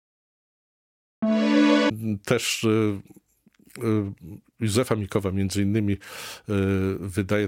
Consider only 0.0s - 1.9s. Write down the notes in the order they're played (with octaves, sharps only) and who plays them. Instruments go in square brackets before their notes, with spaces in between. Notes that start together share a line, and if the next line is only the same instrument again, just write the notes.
[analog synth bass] A3 [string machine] D4 B4 C#5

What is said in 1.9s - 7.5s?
też Józefa Mikowa między innymi y, wydaje